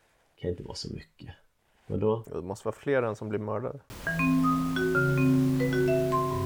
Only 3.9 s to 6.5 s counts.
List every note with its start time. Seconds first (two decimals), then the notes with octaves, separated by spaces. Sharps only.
4.07 E3
4.19 C4
4.44 D#6
4.76 F#4
4.95 C#3
5.18 C4
5.60 B4
5.73 F#4
5.88 E5
6.12 C6
6.31 G2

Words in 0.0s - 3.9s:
det kan inte vara så mycket. Vadå? Det måste vara fler än som blir mördade.